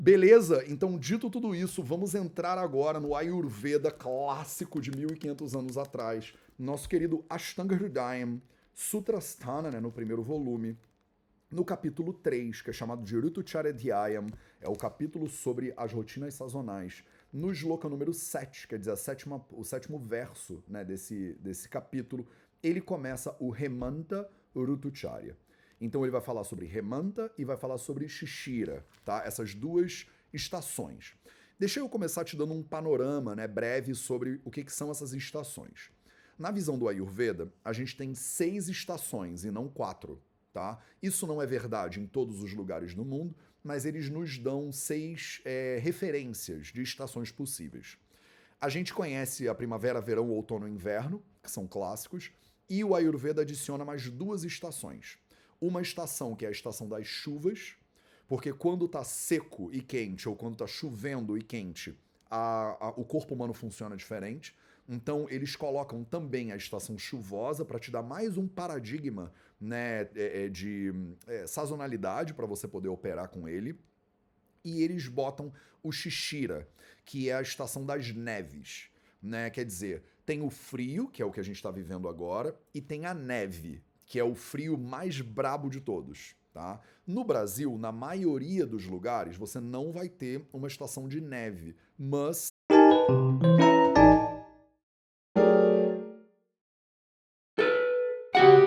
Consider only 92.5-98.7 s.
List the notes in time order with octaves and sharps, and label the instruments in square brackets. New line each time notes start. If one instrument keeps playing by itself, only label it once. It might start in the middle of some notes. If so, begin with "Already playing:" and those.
[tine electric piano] D#4 G4 A#4 G#5 A5
B4
C3
E3 C5
C#4 E4 B4 E5 A#5
A1 D#4 D5 G#5 A5
[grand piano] F#3 A3 G4 G#4 A#4 D5
[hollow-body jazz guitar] A4 B4
[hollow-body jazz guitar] C#3 F#4 F#5 [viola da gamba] G4